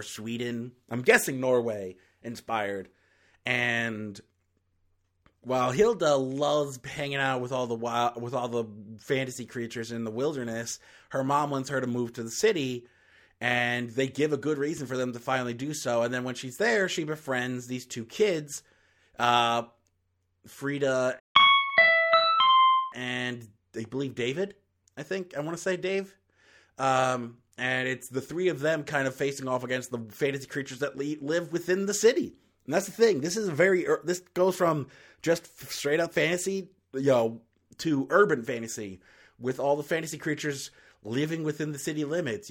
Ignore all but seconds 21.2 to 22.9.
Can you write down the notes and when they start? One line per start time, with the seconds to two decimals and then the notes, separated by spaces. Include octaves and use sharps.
21.36 C#6
21.78 E5
22.13 E6
22.40 C6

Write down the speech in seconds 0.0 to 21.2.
Sweden. I'm guessing Norway inspired. And while Hilda loves hanging out with all the wild, with all the fantasy creatures in the wilderness, her mom wants her to move to the city, and they give a good reason for them to finally do so. And then when she's there, she befriends these two kids, uh, Frida